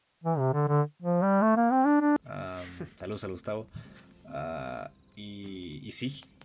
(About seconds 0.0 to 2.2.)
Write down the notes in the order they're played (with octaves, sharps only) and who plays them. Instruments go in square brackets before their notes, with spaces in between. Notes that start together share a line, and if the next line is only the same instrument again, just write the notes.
[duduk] E3
C3
D3
D3
F3
G3
A3
A#3
C4
D4
D4